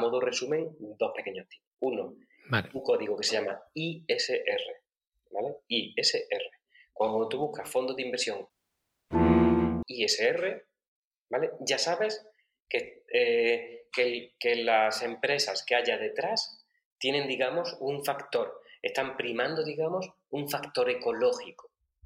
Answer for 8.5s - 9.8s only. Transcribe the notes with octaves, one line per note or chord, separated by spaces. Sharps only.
E2 F3 A#3 E4 F4 A5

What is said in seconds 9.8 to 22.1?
ISR, ¿vale? Ya sabes que, eh, que, las empresas que haya detrás tienen, digamos, un factor, están primando, digamos, un factor ecológico,